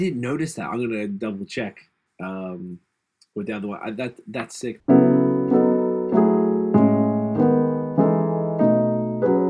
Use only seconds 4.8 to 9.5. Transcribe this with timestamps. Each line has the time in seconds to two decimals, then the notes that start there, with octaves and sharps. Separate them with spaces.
4.88 C#3 F#3 B3 E4 A4
5.51 F#3 B3 D#4 A4
6.12 F#3 A3 E4 G#4
6.74 A2 G#3 C#4
7.35 D#3 G#3 B3
7.98 E3 G#3 D#4 A4
8.59 B2 A3 D#4
9.22 F#3 C#4 G#4 B4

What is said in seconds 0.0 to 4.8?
didn't notice that. I'm gonna double check um, with the other one. I, that that's sick,